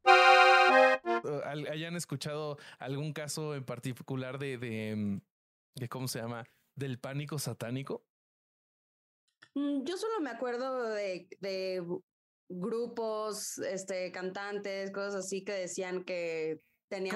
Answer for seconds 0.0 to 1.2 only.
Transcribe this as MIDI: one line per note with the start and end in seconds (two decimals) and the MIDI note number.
0.07 0.69 66
0.07 0.69 72
0.07 0.69 79
0.07 0.69 87
0.07 0.69 89
0.70 0.94 60
0.70 0.94 72
0.70 0.94 75
0.70 0.94 80
1.06 1.17 58
1.06 1.17 65